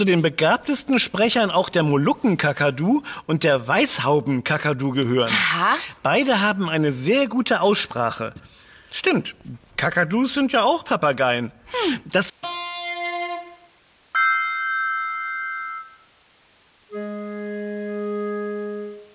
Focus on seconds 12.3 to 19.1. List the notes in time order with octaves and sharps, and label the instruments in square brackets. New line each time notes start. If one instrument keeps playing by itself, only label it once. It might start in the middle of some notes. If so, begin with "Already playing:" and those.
[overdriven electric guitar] F4
[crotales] E6 F6 G6 C7
[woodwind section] G#3 G#4